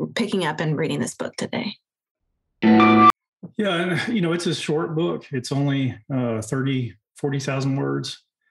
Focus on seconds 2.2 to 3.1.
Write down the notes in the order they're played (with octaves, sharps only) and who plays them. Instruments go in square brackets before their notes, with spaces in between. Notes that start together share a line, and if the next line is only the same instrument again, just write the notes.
[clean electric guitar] A2 B3
[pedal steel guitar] D6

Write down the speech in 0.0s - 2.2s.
picking up and reading this book today?